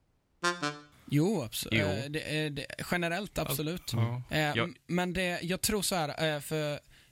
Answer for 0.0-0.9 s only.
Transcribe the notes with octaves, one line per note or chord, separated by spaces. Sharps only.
F3
D3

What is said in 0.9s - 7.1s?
Jo, abs- Jo. eh, Det, det, generellt absolut. Ja. Eh, Jag- Men det, jag tror så här, eh, för